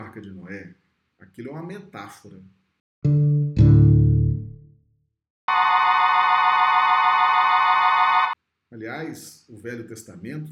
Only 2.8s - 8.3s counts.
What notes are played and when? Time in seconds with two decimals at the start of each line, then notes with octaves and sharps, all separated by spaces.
3.04 D3
3.56 D1 A2 D3
5.48 F#5 A5 A#5 C6 C#6 D#6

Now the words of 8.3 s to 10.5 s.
Aliás, o Velho Testamento